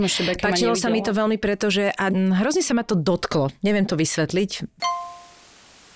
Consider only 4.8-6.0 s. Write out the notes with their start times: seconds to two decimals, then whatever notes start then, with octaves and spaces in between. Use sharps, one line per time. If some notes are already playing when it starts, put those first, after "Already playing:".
4.82 F5 C6